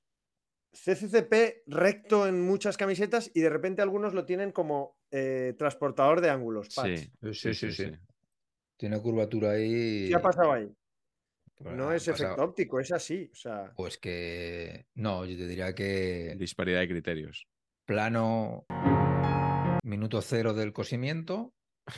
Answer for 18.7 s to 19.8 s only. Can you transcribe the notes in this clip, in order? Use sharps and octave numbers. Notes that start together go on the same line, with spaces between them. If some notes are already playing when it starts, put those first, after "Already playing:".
Already playing: F#1 F#2 F3
F#1 F#2 C#3 F3
G#5
F3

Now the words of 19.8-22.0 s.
minuto cero del cosimiento.